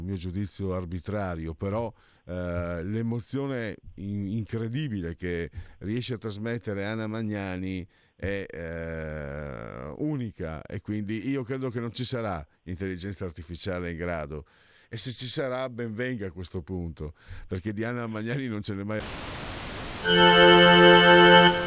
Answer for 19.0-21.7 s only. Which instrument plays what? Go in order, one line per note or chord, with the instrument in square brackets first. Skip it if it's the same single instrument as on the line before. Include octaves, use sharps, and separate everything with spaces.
[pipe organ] F3 A4 F#6 G6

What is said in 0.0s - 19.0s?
mio giudizio arbitrario, però eh, l'emozione in- incredibile che riesce a trasmettere Anna Magnani è eh, unica e quindi io credo che non ci sarà intelligenza artificiale in grado. E se ci sarà, ben venga a questo punto, perché di Anna Magnani non ce n'è mai